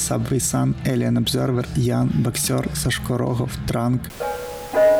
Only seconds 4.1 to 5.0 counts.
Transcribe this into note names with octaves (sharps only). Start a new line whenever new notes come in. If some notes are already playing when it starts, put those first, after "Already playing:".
B4 C#5 G#5
C#4 D4 F4 A4 C5 D#5